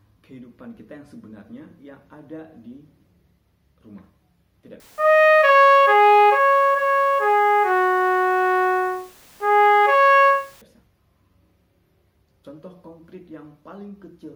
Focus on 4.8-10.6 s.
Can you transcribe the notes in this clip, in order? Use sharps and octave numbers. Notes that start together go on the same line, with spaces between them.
D#5
C#5
G#4
C#5
C#5
G#4
F#4
G#4
C#5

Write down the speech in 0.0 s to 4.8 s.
kehidupan kita yang sebenarnya yang ada di rumah. Tidak